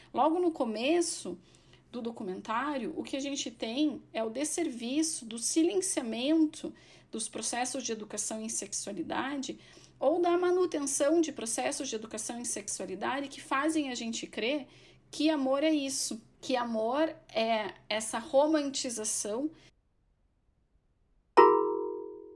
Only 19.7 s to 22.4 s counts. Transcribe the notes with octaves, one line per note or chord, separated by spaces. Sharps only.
E4 F#4 G#4 A#4 A#5 B5